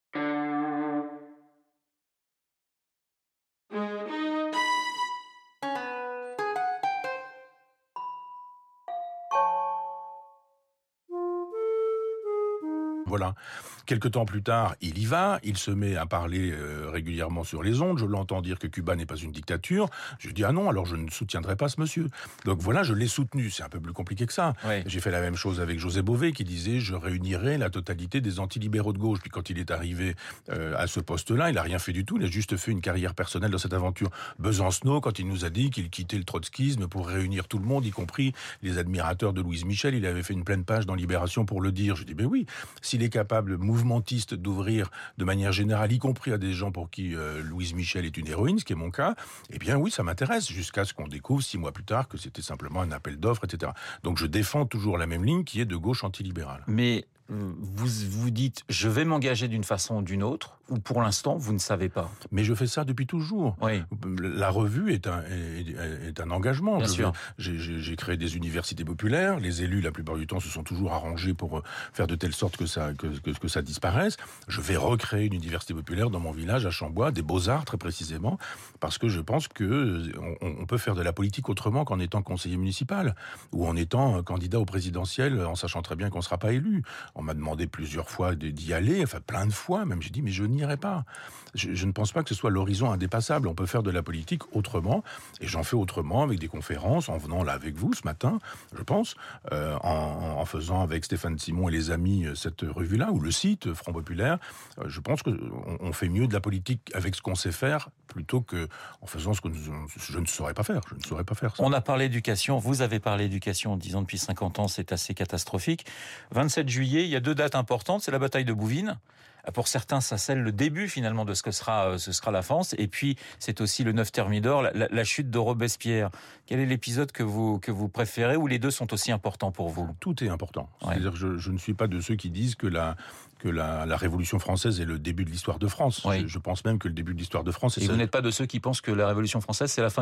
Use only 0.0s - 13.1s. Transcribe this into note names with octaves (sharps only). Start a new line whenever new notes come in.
D3
G#3
D#4
B5
C#4
B3
G#4
F#5
G5
C5
B5
F5
C#5 G#5 A5 C#6
F4
A4
G#4
D#4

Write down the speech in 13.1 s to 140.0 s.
Voilà. Quelque temps plus tard, il y va, il se met à parler euh, régulièrement sur les ondes. Je l'entends dire que Cuba n'est pas une dictature. Je dis ah non, alors je ne soutiendrai pas ce monsieur. Donc voilà, je l'ai soutenu. C'est un peu plus compliqué que ça. Oui. J'ai fait la même chose avec José Bové qui disait je réunirai la totalité des antilibéraux de gauche. Puis quand il est arrivé euh, à ce poste-là, il a rien fait du tout. Il a juste fait une carrière personnelle dans cette aventure. Besancenot, quand il nous a dit qu'il quittait le trotskisme pour réunir tout le monde, y compris les admirateurs de Louise Michel, il avait fait une pleine page dans Libération pour le dire. Je dis ben oui s'il est capable, mouvementiste, d'ouvrir de manière générale, y compris à des gens pour qui euh, Louise Michel est une héroïne, ce qui est mon cas, eh bien oui, ça m'intéresse, jusqu'à ce qu'on découvre six mois plus tard que c'était simplement un appel d'offres, etc. Donc je défends toujours la même ligne qui est de gauche antilibérale. Mais vous vous dites je vais m'engager d'une façon ou d'une autre ou pour l'instant vous ne savez pas Mais je fais ça depuis toujours. Oui. La revue est un est, est un engagement. Bien sûr. J'ai créé des universités populaires. Les élus, la plupart du temps, se sont toujours arrangés pour euh, faire de telle sorte que ça que, que, que ça disparaisse. Je vais recréer une université populaire dans mon village à Chambois, des beaux arts très précisément, parce que je pense que on, on peut faire de la politique autrement qu'en étant conseiller municipal ou en étant candidat au présidentiel en sachant très bien qu'on sera pas élu. On m'a demandé plusieurs fois d'y aller, enfin plein de fois même. J'ai dit mais je n'irai pas. Je, ne pense pas que ce soit l'horizon indépassable. On peut faire de la politique autrement, et j'en fais autrement avec des conférences, en venant là avec vous ce matin, je pense, euh, en, faisant avec Stéphane Simon et les amis euh, cette revue-là ou le site euh, Front Populaire. Je pense que on, fait mieux de la politique avec ce qu'on sait faire plutôt que en faisant ce que je ne saurais pas faire. Je ne saurais pas faire. Ça. On a parlé éducation. Vous avez parlé éducation en disant depuis 50 ans, c'est assez catastrophique. 27 juillet, il y a deux dates importantes. C'est la bataille de Bouvines. Pour certains, ça scelle le début finalement de ce que sera ce sera la France. Et puis c'est aussi le 9 Thermidor, la, la, chute de Robespierre. Quel est l'épisode que vous que vous préférez ou les deux sont aussi importants pour vous? Tout est important. Ouais. C'est-à-dire, je, je ne suis pas de ceux qui disent que la que la, la Révolution française est le début de l'histoire de France. Oui. Je, je, pense même que le début de l'histoire de France. Et vous n'êtes pas de ceux qui pensent que la Révolution française c'est la fin